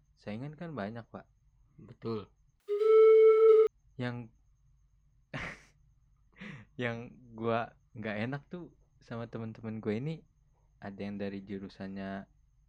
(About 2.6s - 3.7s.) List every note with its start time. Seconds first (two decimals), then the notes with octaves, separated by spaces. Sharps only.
2.68 G#4
2.79 A4
3.48 G#4